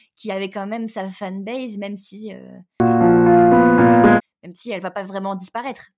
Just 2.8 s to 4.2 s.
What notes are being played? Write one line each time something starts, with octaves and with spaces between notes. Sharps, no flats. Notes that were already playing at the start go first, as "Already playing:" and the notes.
Already playing: A#2 F#4
F3
F4
B3
A#2
G#3